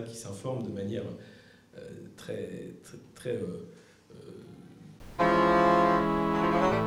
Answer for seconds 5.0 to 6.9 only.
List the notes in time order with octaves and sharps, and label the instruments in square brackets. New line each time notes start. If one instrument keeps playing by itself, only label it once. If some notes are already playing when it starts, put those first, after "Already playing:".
[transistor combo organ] E3 G#3 C#4 E4 [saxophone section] F3
[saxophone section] F#3
F3
F3
F#3
[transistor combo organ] A2 E3 A3 [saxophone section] G3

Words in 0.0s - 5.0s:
qui s'informe de manière très, très, très